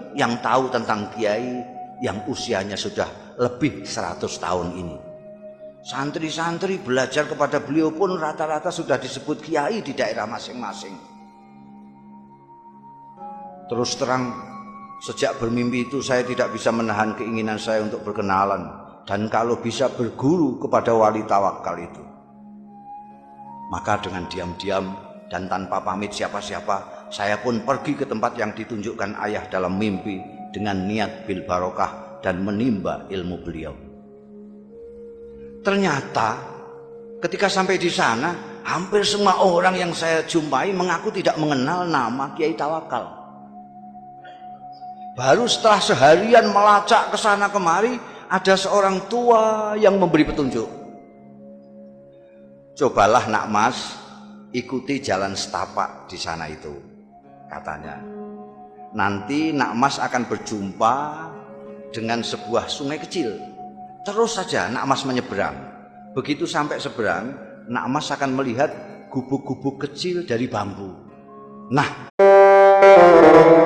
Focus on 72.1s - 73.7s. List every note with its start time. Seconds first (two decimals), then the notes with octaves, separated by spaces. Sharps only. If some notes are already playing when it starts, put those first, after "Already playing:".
72.19 G3
72.82 G3
72.96 F3
73.12 E3
73.22 D#3
73.33 E3